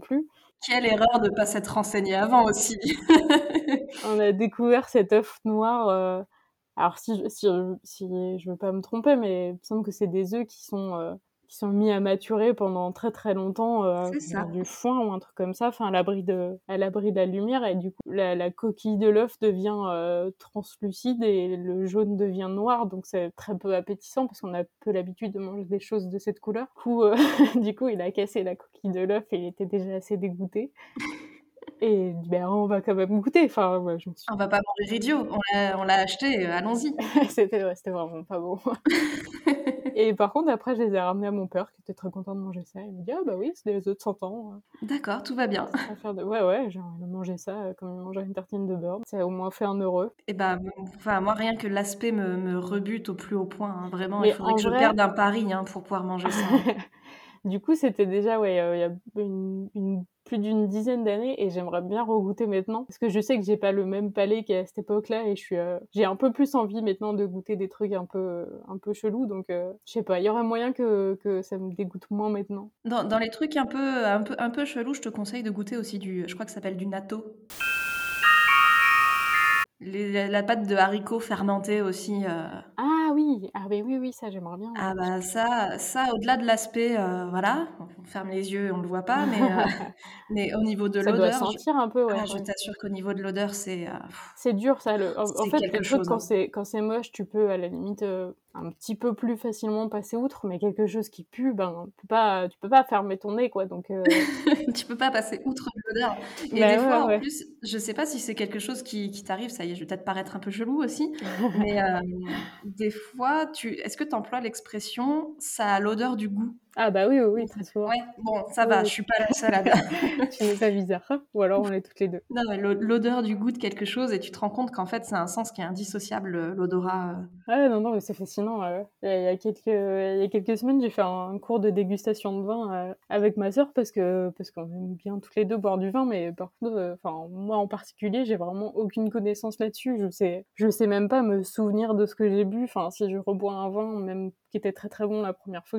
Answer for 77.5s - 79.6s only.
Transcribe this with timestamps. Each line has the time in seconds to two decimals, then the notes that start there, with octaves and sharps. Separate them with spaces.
77.60 F6 G6 D#7 E7 G7
78.22 D6 D#6 F6 G#6 A#6 F7
78.48 C#6 E6 F6 C#7 D7
78.82 D7 D#7
79.33 A6 C7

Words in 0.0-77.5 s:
plus. Quelle erreur de pas s'être renseigné avant aussi. On a découvert cet œuf noir. Euh... Alors si je, si, si je veux pas me tromper, mais il me semble que c'est des œufs qui sont euh, qui sont mis à maturer pendant très très longtemps euh, dans du foin ou un truc comme ça, enfin à l'abri de à l'abri de la lumière et du coup la, la coquille de l'œuf devient euh, translucide et le jaune devient noir donc c'est très peu appétissant parce qu'on a peu l'habitude de manger des choses de cette couleur. Du coup, euh, du coup il a cassé la coquille de l'œuf et il était déjà assez dégoûté. Et ben, on va quand même goûter. Enfin, ouais, je me suis... On va pas manger idiot. On l'a, on l'a acheté. Allons-y. c'était, ouais, vraiment pas bon. Et par contre, après, je les ai ramenés à mon père, qui était très content de manger ça. Il me dit, ah bah oui, c'est des œufs de 100 ans. D'accord, tout va bien. De... Ouais, ouais, j'ai envie de manger ça euh, comme il mangeait une tartine de beurre. Ça a au moins fait un heureux. Et bah, enfin, moi, rien que l'aspect me, me rebute au plus haut point. Hein. Vraiment, Mais il faudrait que vrai... je perde un pari hein, pour pouvoir manger ça. du coup, c'était déjà, ouais, euh, il y a une, une plus d'une dizaine d'années et j'aimerais bien regoûter maintenant parce que je sais que j'ai pas le même palais qu'à cette époque-là et je suis euh, j'ai un peu plus envie maintenant de goûter des trucs un peu un peu chelous donc euh, je sais pas il y aurait moyen que que ça me dégoûte moins maintenant. Dans, dans les trucs un peu un peu un peu chelous, je te conseille de goûter aussi du je crois que ça s'appelle du natto.